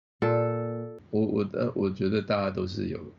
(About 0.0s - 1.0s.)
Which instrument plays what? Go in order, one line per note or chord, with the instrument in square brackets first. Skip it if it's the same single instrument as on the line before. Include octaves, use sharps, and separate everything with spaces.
[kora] A#2 A4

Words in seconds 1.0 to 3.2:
我我呃，我觉得大家都是有